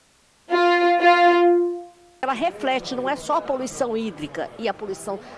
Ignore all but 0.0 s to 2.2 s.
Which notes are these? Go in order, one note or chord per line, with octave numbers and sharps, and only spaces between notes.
F4
F4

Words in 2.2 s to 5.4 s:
ela reflete não é só a poluição hídrica e a poluição